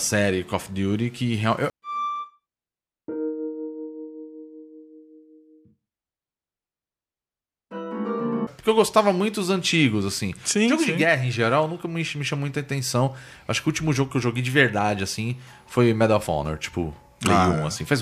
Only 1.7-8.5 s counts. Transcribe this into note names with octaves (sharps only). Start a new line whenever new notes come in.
D6
D#4 A#4
G3 E4 B4 D#5 F#6
G#3 A3 C#4 D#4 F#4
G4 A#4 D6 F6
D3 F3 G3 A#3 D4 G4
G#3 A3 F#4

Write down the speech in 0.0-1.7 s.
série Call of Duty que real- eu,